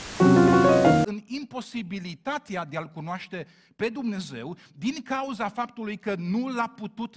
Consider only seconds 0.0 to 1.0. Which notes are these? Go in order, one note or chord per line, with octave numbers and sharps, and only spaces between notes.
C3 F#3 C#4 F#4
F4
F4
F#4
C#5
D#5
D#3 A#3 F5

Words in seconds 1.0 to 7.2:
în imposibilitatea de a-L cunoaște pe Dumnezeu din cauza faptului că nu l-a putut